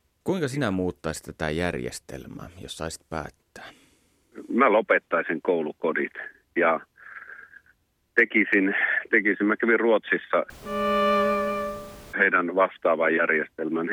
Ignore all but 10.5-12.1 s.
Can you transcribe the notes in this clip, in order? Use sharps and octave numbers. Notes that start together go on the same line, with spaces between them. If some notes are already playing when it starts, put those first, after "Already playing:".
G#3 D5